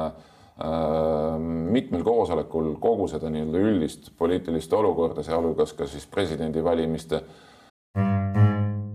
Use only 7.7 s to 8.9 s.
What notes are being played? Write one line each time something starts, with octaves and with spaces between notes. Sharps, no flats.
G2
G#2